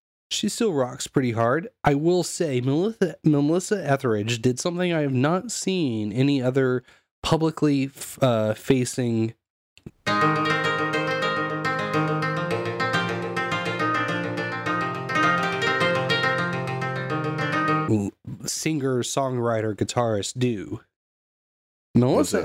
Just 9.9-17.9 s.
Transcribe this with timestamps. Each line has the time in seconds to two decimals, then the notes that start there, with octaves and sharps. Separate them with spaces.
10.07 G#3 D#4
10.21 D#3
10.36 D#3
10.45 C4 A#4
10.64 G#3 A#4
10.78 D#3
10.93 D#3 C5
11.07 C4 C5
11.22 G#3 A#4
11.36 D#3
11.50 D#3
11.65 C4
11.79 G#3 G#4
11.93 D#3
12.08 D#3
12.22 C4
12.37 F3
12.51 A#2
12.65 A#2
12.80 C4
12.93 F3 G4
13.09 A#2
13.22 A#2
13.37 C4
13.51 F3 F4
13.65 A#2 F4
13.79 A#2 D#4
13.94 C4 D4
14.08 F3 D4
14.24 A#2
14.37 A#2 D4
14.52 C4
14.66 F3 D#4
14.81 C3
14.95 C3
15.09 C4
15.15 D#4
15.23 F3 F4
15.38 C3
15.43 G4
15.52 C3
15.62 C4 A#4
15.80 F3 C5
15.95 C3
16.09 C3 A#4
16.23 C4
16.38 F3
16.53 C3
16.67 C3
16.81 C4
16.96 G3
17.10 D#3
17.24 D#3
17.38 C4 D4
17.52 G3 D#4
17.68 D#3